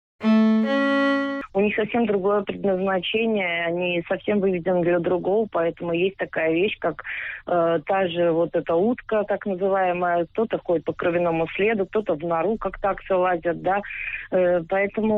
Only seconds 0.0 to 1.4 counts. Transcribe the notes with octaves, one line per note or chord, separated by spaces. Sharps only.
A3
C#4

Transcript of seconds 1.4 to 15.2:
у них совсем другое предназначение, они совсем выведены для другого, поэтому есть такая вещь, как э, та же вот эта утка, так называемая, кто-то ходит по кровяному следу, кто-то в нору, как таксы лазят, да, э, поэтому